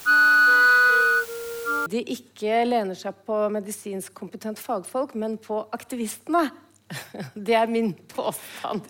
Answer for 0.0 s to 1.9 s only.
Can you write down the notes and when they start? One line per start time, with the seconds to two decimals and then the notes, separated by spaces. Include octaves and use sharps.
0.04 D4 D#6 F#6
0.45 B4
0.86 A#4
1.25 A#4
1.65 D4 D6 F6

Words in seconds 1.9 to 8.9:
de ikke lener seg på medisinsk kompetent fagfolk, men på aktivistene. Det er min påstand.